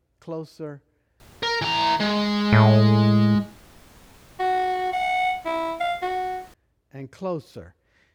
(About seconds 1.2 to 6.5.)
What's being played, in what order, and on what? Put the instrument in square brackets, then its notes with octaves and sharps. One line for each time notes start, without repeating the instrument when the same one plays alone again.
[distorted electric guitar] A#4
E3 A#5
G#3
[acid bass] A2
[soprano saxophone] F#4
F#5
E4
F5
F#4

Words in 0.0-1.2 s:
closer